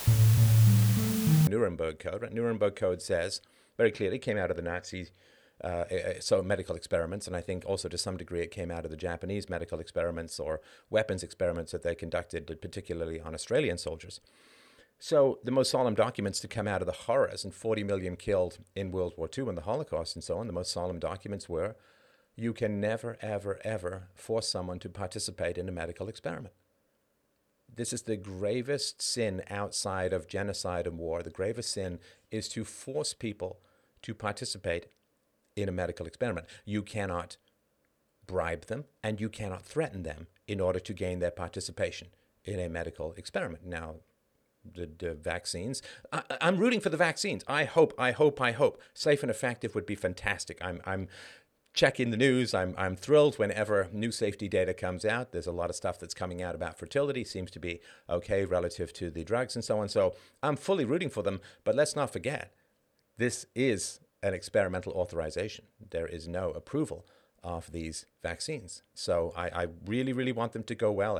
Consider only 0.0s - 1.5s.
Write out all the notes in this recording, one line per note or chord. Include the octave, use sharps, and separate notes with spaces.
A2
A2
G3
A3
D#3